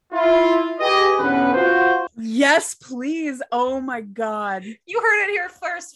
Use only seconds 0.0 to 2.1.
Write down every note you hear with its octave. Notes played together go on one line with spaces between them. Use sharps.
E4 F4
G4 G#4 B4 D#5
B1 E2 D3 B3 C#4 B4
F4 F#4 C5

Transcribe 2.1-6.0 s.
Yes please. Oh my god. You heard it here first